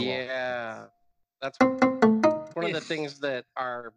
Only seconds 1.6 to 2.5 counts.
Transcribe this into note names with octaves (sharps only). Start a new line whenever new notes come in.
C4
C4
A3
D#4